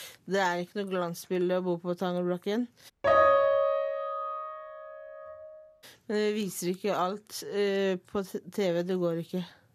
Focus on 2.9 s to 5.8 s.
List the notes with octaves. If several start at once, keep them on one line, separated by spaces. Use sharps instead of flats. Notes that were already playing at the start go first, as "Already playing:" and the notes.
C#5 D#5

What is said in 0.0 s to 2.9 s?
Det er ikke noe glansbilde å bo på Tangerblokken.